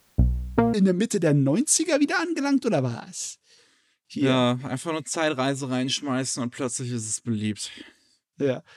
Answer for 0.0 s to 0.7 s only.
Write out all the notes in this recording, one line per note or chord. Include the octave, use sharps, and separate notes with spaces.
B1
A#2 A#3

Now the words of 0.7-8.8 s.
in der Mitte der 90er wieder angelangt oder was? Hier. Ja, einfach nur Zeitreise reinschmeißen und plötzlich ist es beliebt. Ja,